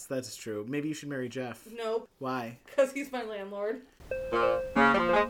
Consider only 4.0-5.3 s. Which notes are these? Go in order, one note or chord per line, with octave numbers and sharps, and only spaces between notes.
C5
A#2
C5
C#3 A#3
G3
F3
G#3 C5